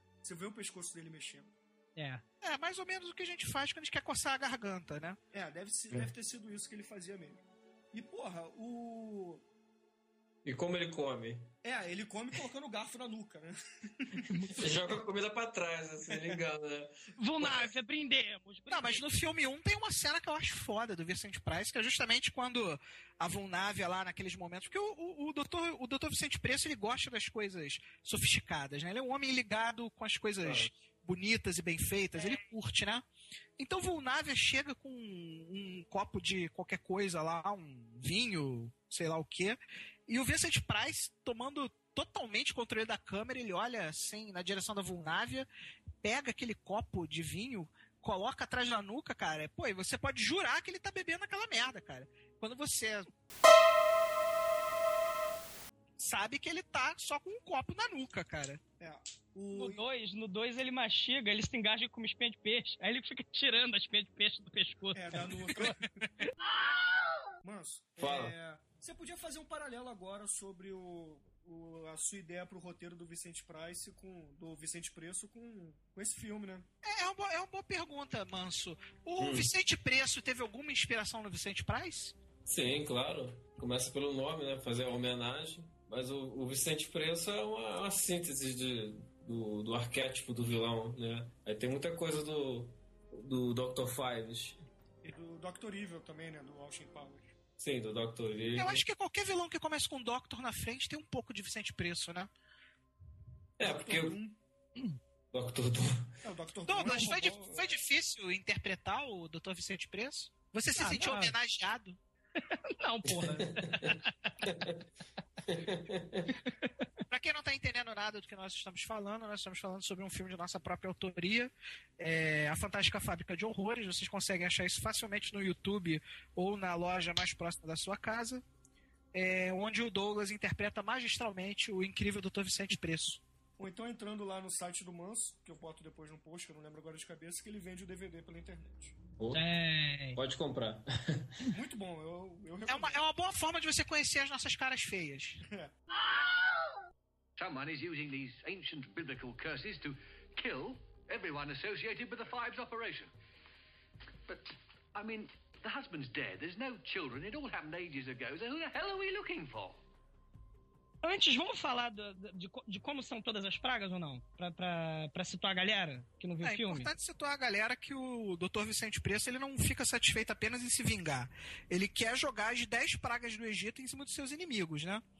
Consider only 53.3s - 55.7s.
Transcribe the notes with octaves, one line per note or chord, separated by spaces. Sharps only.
D#5 E5 C6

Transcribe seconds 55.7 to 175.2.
sabe que ele tá só com um copo na nuca, cara. É. No O, 2, no 2 ele mastiga, ele se engaja com uma espinha de peixe. Aí ele fica tirando a espinha de peixe do pescoço. é, da nuca. Manso, Fala. é, você podia fazer um paralelo agora sobre o, o- a sua ideia pro roteiro do Vicente Price com do Vicente Preço com, com esse filme, né? É, é uma, boa, é uma boa pergunta, Manso. O Hum. Vicente Preço teve alguma inspiração no Vicente Price? Sim, claro. Começa pelo nome, né? Fazer a homenagem. Mas o, o Vicente Preço é uma, uma síntese de, do, do arquétipo do vilão, né? Aí tem muita coisa do, do Dr. Fives. E do Dr. Evil também, né? Do Austin Powers. Sim, do Dr. Evil. Eu acho que qualquer vilão que começa com Doctor na frente tem um pouco de Vicente Preço, né? É, porque o. Dr. Doom... É, o Dr. Doom Douglas, é um foi, foi difícil interpretar o Dr. Vicente Preço? Você se Ah, sentiu não. homenageado? Não, porra. Pra quem não tá entendendo nada do que nós estamos falando, nós estamos falando sobre um filme de nossa própria autoria, é, A Fantástica Fábrica de Horrores. Vocês conseguem achar isso facilmente no YouTube ou na loja mais próxima da sua casa, é, onde o Douglas interpreta magistralmente o incrível Dr. Vicente Preço. Ou então entrando lá no site do Manso, que eu boto depois no post, que eu não lembro agora de cabeça, que ele vende o DVD pela internet. É. Pode comprar. Muito bom, eu, eu É uma, é uma boa forma de você conhecer as nossas caras feias. Someone is using these ancient biblical curses to kill everyone associated with the Fives operation. But, I mean, the husband's dead, there's no children, it all happened ages ago, so who the hell are we looking for? Antes, vamos falar do- de, de como são todas as pragas ou não? Pra, pra, pra situar a galera que não viu É o filme. importante situar a galera que o Dr. Vicente Preço ele não fica satisfeito apenas em se vingar. Ele quer jogar as 10 pragas do Egito em cima dos seus inimigos, né?